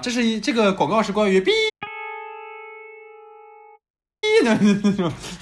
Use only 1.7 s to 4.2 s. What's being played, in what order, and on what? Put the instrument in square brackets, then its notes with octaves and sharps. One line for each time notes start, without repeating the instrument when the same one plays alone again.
[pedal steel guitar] G#4 A4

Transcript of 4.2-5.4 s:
的 那种。